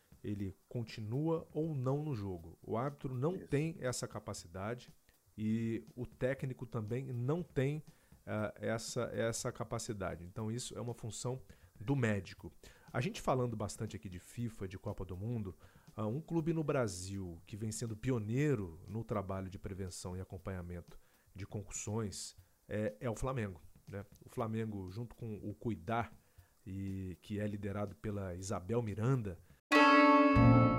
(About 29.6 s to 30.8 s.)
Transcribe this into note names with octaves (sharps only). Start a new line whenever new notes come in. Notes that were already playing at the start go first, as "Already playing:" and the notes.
C#4 D4 A4
F2 A#2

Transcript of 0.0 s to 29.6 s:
ele continua ou não no jogo. O árbitro não Isso. tem essa capacidade e o técnico também não tem uh, essa, essa capacidade. Então, isso é uma função do médico. A gente falando bastante aqui de FIFA, de Copa do Mundo, uh, um clube no Brasil que vem sendo pioneiro no trabalho de prevenção e acompanhamento de concussões é, é o Flamengo. Né? O Flamengo, junto com o Cuidar, e que é liderado pela Isabel Miranda,